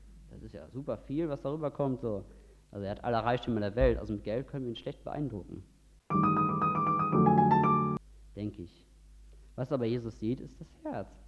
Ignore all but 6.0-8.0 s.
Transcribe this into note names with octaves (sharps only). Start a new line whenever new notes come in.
A1 G2 D#3 D6
D#6
D#6
D6
D#6
D6
D6
D#6
F2 D3 F#3 A3 D6
G#5
G#5
A5
D6